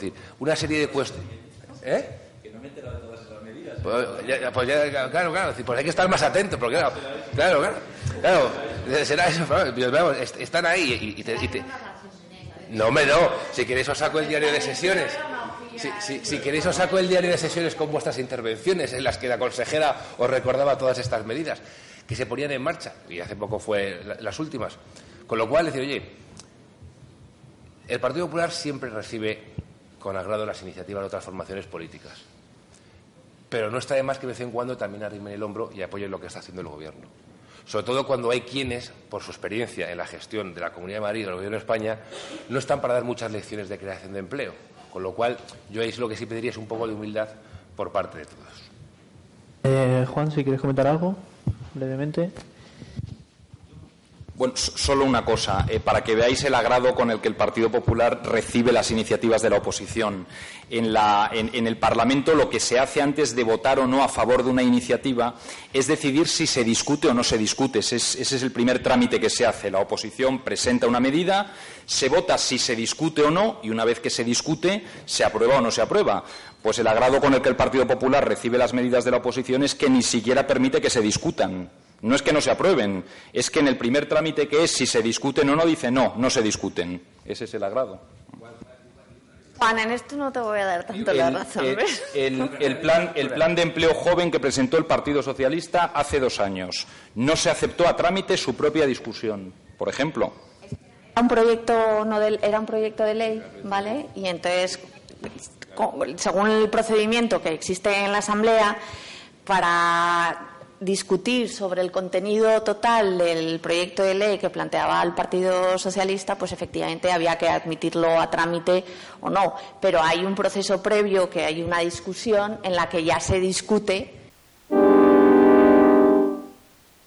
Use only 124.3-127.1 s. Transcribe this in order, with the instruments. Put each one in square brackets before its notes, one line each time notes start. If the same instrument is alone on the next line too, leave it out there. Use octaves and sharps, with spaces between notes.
[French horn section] G3 G#3 B3 D4 D#4 G4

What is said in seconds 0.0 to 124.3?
decir, una serie de cuestiones. ¿Eh? Me pues, pues claro, claro, pues hay que estar más atento, porque claro, claro, claro, claro será eso, están ahí y, te, No, hombre, no, si queréis os saco el diario de sesiones. Si, si, queréis os saco el diario de sesiones con vuestras intervenciones en las que la consejera os recordaba todas estas medidas que se ponían en marcha, y hace poco fue las últimas. Con lo cual, decir, oye, el Partido Popular siempre recibe con agrado las iniciativas de otras formaciones políticas pero no está de más que de vez en cuando también arrimen el hombro y apoyen lo que está haciendo el Gobierno. Sobre todo cuando hay quienes, por su experiencia en la gestión de la Comunidad de Madrid y del Gobierno de España, no están para dar muchas lecciones de creación de empleo. Con lo cual, yo ahí lo que sí pediría es un poco de humildad por parte de todos. Eh, Juan, si quieres comentar algo brevemente. Bueno, solo una cosa, eh, para que veáis el agrado con el que el Partido Popular recibe las iniciativas de la oposición. En, el Parlamento lo que se hace antes de votar o no a favor de una iniciativa es decidir si se discute o no se discute. Ese es, ese es el primer trámite que se hace. La oposición presenta una medida, se vota si se discute o no y una vez que se discute, se aprueba o no se aprueba. Pues el agrado con el que el Partido Popular recibe las medidas de la oposición es que ni siquiera permite que se discutan. No es que no se aprueben, es que en el primer trámite que es si se discuten o no, dice no, no se discuten. Ese es el agrado. Juan, en esto no te voy a dar tanto la razón. El, plan, el plan de empleo joven que presentó el Partido Socialista hace dos años. No se aceptó a trámite su propia discusión, por ejemplo. Era un proyecto, no era un proyecto de ley, ¿vale? Y entonces, según el procedimiento que existe en la Asamblea, para discutir sobre el contenido total del proyecto de ley que planteaba el Partido Socialista, pues efectivamente había que admitirlo a trámite o no. Pero hay un proceso previo, que hay una discusión en la que ya se discute.